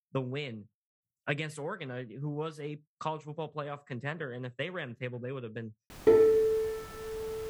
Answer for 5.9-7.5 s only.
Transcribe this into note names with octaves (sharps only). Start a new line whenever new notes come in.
A4